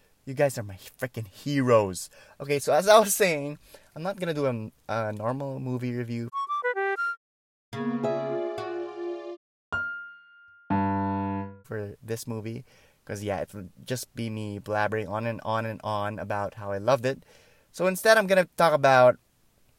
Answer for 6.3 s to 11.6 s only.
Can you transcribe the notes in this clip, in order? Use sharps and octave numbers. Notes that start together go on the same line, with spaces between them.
C#6
D6
B4
G4
F6
C#3 A#3 B3
F4 G#4 D5 E5
F#4
F6
G2